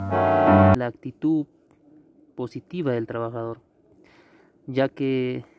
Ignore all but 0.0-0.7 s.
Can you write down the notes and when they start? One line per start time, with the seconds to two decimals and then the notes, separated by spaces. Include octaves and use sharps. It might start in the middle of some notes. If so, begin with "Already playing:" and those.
Already playing: G2
0.10 D#3 F#3 A3 C#4
0.47 G2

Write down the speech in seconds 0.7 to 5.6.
la actitud positiva del trabajador, ya que